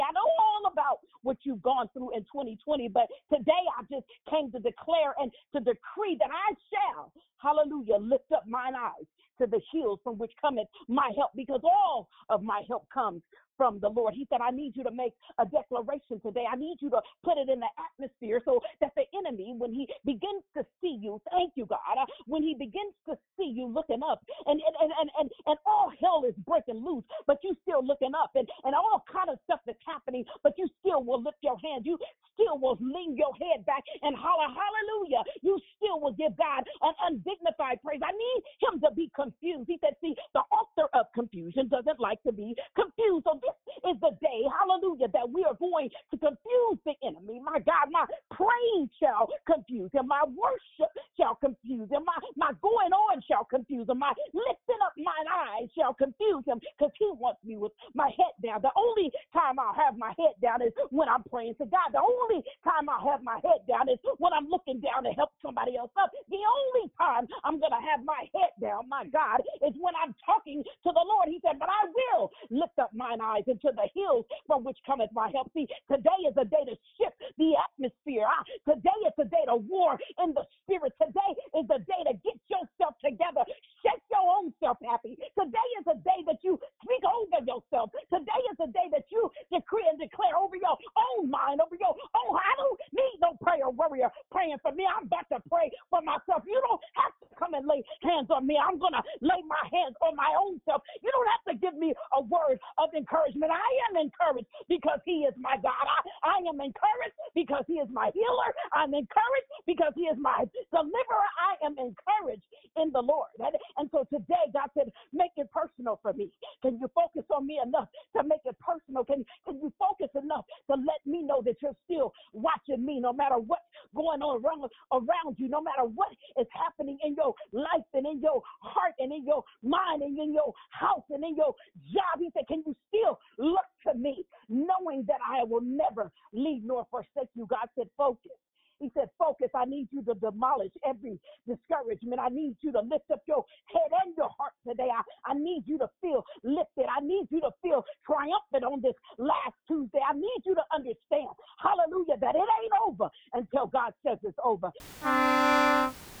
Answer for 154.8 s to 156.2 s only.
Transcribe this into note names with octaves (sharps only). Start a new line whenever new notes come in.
C4 D4